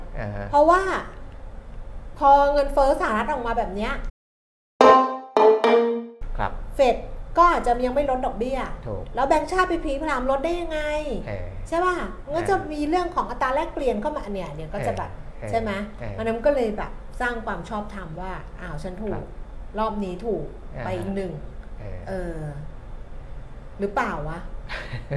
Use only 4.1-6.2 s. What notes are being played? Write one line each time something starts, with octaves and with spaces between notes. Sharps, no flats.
C4
A3
A#3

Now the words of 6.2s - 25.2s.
ครับเฟดก็อาจจะยังไม่ลดดอกเบี้ยถูกแล้วแบงก์ชาติไปพลีพรามลดได้ยังไงเออใช่ป่ะมันก็จะมีเรื่องของอัตราแลกเปลี่ยนเข้ามาเนี่ยเนี่ยก็จะแบบเออใช่ไหมเออมันนั้นก็เลยแบบสร้างความชอบธรรมว่าอ้าวฉันถูครักบรอบนี้ถูกอ่าไปอีกหนึ่งเออเออหรือเปล่าวะ